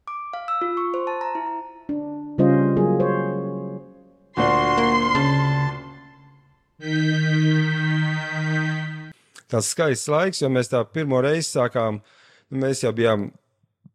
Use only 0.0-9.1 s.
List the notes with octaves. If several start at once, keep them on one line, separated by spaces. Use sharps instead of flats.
D6
F5
E6
F4
C#6
C5
A5
A#5
E4
A#5
D4
C#3 G3 C#4 F4 C5 D#5
F#3 A#3 G#4
C5 C#5
D2 A#2 D4 F#4 C6
A#3
C#3 A5
D#3 G6 B6